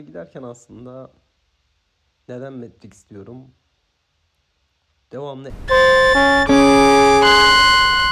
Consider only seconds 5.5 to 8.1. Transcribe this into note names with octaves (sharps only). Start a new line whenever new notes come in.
C5 A6
C#4
C#4 G#4 D6
C6 F#6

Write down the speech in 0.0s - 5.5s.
giderken aslında neden Matrix diyorum? Devamlı